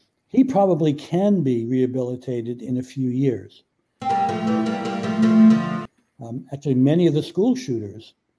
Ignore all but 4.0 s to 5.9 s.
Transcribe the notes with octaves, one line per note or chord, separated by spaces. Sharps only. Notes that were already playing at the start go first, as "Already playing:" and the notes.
C4
G3 A#3
F3 A3
E3 G3
G3 A#3
G3 A#3
F3 A3
F3 A3
D3 F3